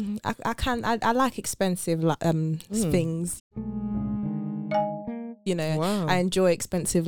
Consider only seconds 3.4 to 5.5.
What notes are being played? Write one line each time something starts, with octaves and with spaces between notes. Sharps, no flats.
B1 G#3 A3
B1 A2 C#3
D3 D#3
D#5 G#5
A#3